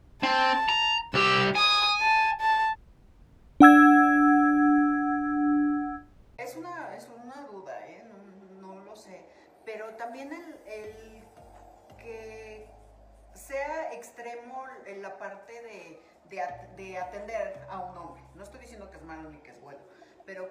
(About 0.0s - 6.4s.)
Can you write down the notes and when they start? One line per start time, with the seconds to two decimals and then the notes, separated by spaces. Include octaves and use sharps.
0.23 C4 A5
0.69 A#5
1.14 C2 G4 E6
1.55 G#5 D#6
2.01 A5
2.41 A5
3.60 D4 F#5 E6 G#6